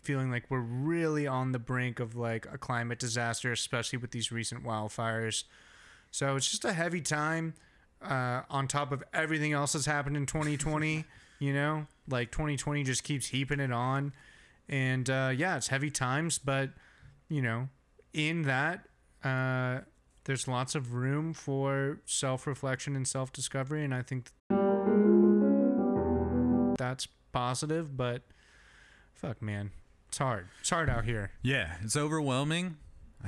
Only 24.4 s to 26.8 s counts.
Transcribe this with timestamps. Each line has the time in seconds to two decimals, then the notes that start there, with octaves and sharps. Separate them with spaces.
24.50 G3
24.68 A#3
24.86 G#3
25.05 F4
25.23 G#3
25.41 C#4
25.60 B3
25.78 G3
25.96 E2
26.14 B2
26.32 B3
26.51 G3